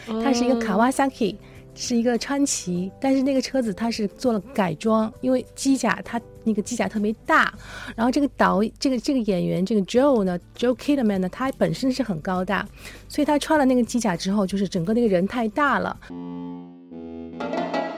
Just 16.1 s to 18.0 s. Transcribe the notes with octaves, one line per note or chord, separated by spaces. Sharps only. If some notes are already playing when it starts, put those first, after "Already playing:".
Already playing: F2
E2
E2
F2 A#3 D4
E4
F2 D4 F4
C#4 E4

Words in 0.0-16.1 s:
它是一个卡瓦萨 i 是一个川崎，但是那个车子它是做了改装，因为机甲它那个机甲特别大，然后这个导这个这个演员这个 Joe 呢，Joe Kidman 呢，他本身是很高大，所以他穿了那个机甲之后，就是整个那个人太大了，